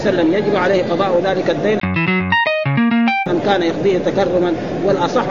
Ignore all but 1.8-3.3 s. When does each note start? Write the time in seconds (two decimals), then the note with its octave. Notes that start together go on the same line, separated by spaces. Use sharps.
1.83 F#2
1.96 E3
2.08 F#3
2.20 F#2
2.32 A#5
2.47 D#5
2.65 C#3
2.77 A#3
2.91 A#3
3.08 G5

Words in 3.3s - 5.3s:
أم كان يقضيه تكرما؟ والأصح